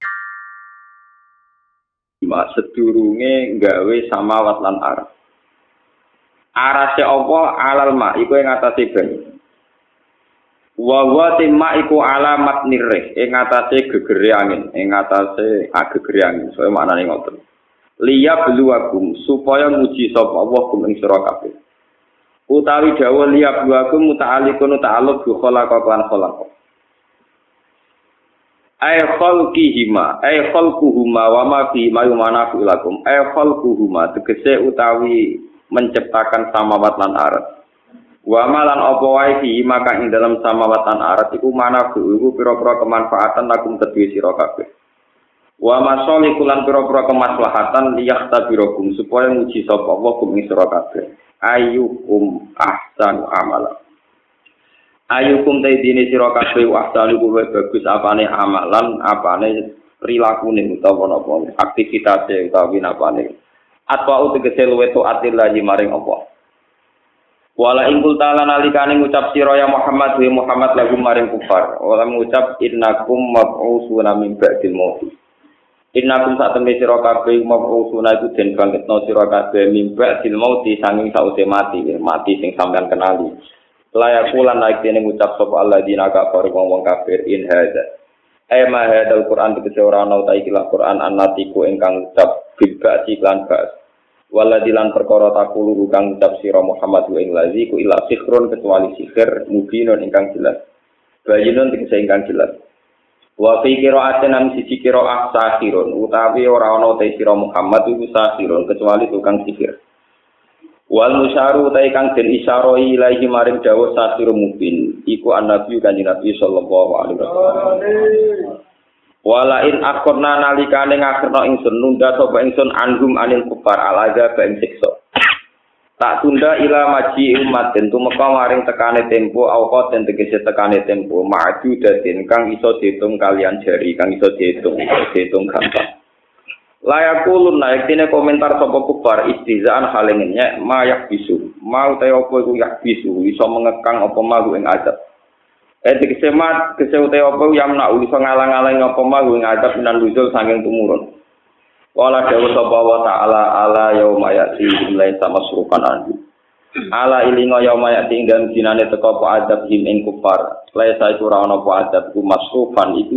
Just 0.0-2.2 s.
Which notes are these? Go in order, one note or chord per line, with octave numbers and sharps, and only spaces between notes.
D6 F6 G6 A6 A#6 C7